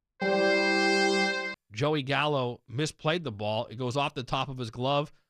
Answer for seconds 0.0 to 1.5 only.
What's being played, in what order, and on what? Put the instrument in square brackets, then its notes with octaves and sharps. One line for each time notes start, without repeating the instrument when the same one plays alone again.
[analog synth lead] G3 [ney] E4 [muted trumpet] C5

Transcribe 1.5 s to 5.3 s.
Joey Gallo misplayed the ball. It goes off the top of his glove